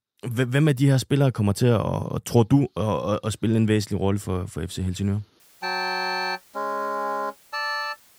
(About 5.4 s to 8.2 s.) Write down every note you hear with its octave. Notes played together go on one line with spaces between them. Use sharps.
F#3 G5 A5
G#3 C#4
D5 A5 E6